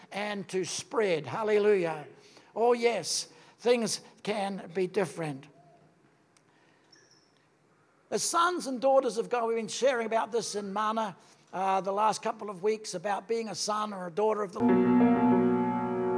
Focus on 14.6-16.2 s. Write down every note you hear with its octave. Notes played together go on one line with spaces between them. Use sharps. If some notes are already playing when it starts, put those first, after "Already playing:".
Already playing: B2 A#3
F#3
B2
A#3
B2
F#3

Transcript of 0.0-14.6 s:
and to spread. Hallelujah. Oh, yes things can be different. As sons and daughters of God, we've been sharing about this in Mana uh, the last couple of weeks about being a son or a daughter of the